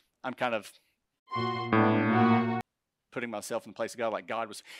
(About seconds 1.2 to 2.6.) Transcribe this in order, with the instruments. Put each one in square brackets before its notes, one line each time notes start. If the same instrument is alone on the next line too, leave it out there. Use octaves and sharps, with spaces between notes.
[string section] A#2 F#4 C6
[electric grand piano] A2 [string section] G#3 B3 D4
[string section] A#2 A#3 F#4